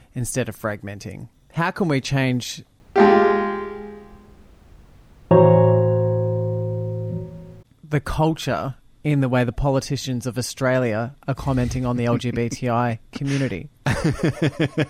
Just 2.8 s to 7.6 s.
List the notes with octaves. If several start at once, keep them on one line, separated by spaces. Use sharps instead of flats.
G#3 F4 G4
A2 E3 F#4 C5 C#5 A#5